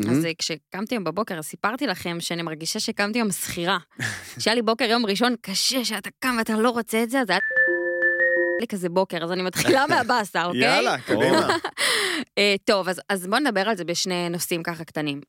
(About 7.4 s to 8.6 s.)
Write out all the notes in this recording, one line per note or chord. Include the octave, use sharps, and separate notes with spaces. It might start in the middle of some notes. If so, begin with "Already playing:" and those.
Already playing: A6
C5
A6
F4
C5
F4 A6
C5 A#6
F4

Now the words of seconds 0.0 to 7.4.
אז אה, כשקמתי היום בבוקר, סיפרתי לכם שאני מרגישה שקמתי היום שכירה. שהיה לי בוקר יום ראשון קשה, שאתה קם ואתה לא רוצה את זה, אז היה